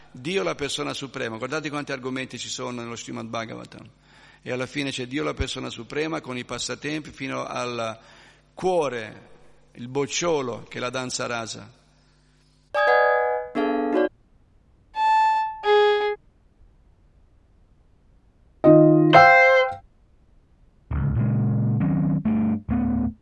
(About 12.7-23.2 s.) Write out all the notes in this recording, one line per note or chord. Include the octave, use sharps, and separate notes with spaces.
D5 G#5 D#6 G#6
B4 D#5 F#5 G#5
B3 D4 G#4 A4 F5
D#4 F#4 C#5 D5
A5
G#4
D#3 F4 D#5
C5 F5 G5 E6
D1 C#2
A#2 C#3 G#3
D#3 F#3 C4 C#4
G2 A3
D1 A3 B3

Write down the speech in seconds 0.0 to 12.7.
Dio la persona suprema. Guardate quanti argomenti ci sono nello Srimad Bhagavatam. E alla fine c'è Dio la persona suprema con i passatempi fino al cuore, il bocciolo che è la danza rasa.